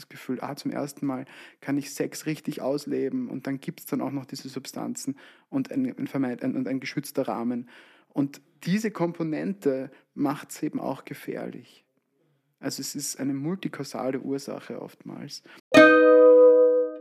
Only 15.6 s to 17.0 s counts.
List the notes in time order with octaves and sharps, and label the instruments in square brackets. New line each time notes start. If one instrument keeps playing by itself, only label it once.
[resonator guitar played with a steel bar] D#4 D#5 [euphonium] B4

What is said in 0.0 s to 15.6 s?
das Gefühl, ah, zum ersten Mal kann ich Sex richtig ausleben und dann gibt es dann auch noch diese Substanzen und ein, ein, ein, ein geschützter Rahmen. Und diese Komponente macht es eben auch gefährlich. Also es ist eine multikausale Ursache oftmals.